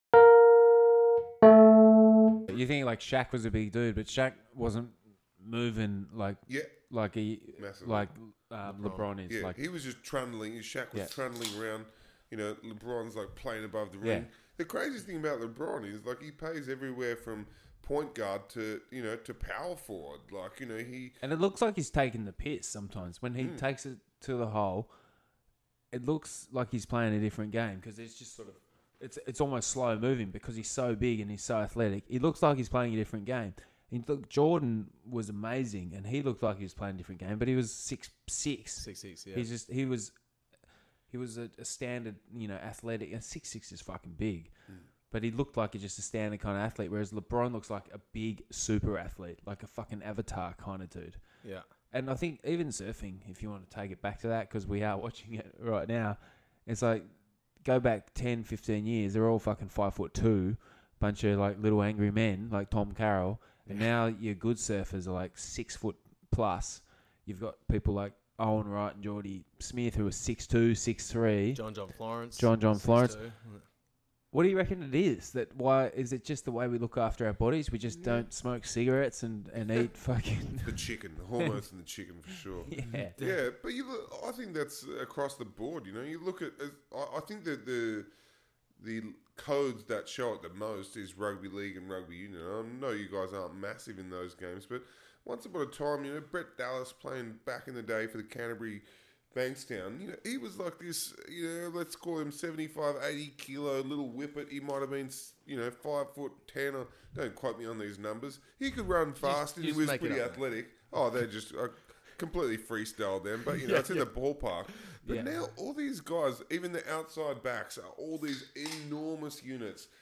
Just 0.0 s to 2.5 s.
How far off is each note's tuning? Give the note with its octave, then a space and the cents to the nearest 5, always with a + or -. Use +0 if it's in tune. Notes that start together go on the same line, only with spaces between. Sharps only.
A#4 +0 F5 +30
A3 +0 A4 -20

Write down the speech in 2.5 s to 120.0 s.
str- You think like Shaq was a big dude, but Shaq wasn't moving like Yeah, like he Massively. like um, LeBron. is. yeah. like he was just trundling. His Shaq was Yeah. trundling around. You know, LeBron's like playing above the Yeah. ring. The craziest thing about LeBron is like he plays everywhere from point guard to you know to power forward. Like you know he And it looks like he's taking the piss sometimes when he Hmm. takes it to the hole, it looks like he's playing a different game because it's just sort of it's it's almost slow moving because he's so big and he's so athletic. He looks like he's playing a different game. And look, Jordan was amazing, and he looked like he was playing a different game, but he was six six. Six six. Yeah. He's just he was he was a, a standard, you know, athletic. And six six is fucking big, mm. but he looked like just a standard kind of athlete. Whereas LeBron looks like a big super athlete, like a fucking avatar kind of dude. yeah. And I think even surfing, if you want to take it back to that, because we are watching it right now, it's like go back 10, 15 years, they're all fucking five foot two, bunch of like little angry men like Tom Carroll. And now your good surfers are like six foot plus. You've got people like Owen Wright and Jordy Smith who are six two, six three. John John Florence. John John Florence. 6'2". What do you reckon it is? That why is it just the way we look after our bodies? We just don't smoke cigarettes and, and eat fucking The chicken, the hormones in the chicken for sure. yeah. Yeah, but you look, I think that's across the board. You know, you look at. I I think that the the codes that show it the most is rugby league and rugby union. I know you guys aren't massive in those games, but once upon a time, you know, Brett Dallas playing back in the day for the Canterbury Bankstown, you know, he was like this, you know, let's call him 75, 80 kilo little whippet. He might have been, you know, five foot ten. Or, don't quote me on these numbers. He could run fast and he was pretty athletic. Oh, they're just uh, completely freestyled them, but you know, it's in the ballpark. But Yeah. now all these guys, even the outside backs, are all these enormous units.